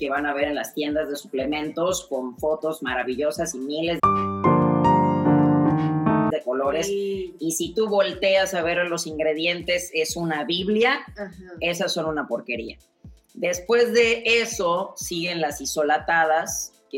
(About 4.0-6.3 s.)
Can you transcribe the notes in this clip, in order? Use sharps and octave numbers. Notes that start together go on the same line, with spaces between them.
G2 D6
D3 F3 A#3 D4 C6
G2 A#5
D3 F3 A#3 D4
D#3
A3 D#4